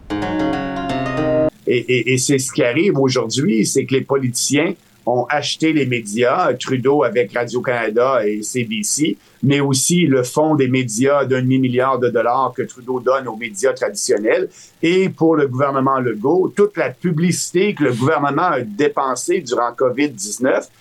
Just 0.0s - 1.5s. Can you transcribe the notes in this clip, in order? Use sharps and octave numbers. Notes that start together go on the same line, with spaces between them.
G#2
F#3
C#3
F#3
F4
C3
D#5
D#3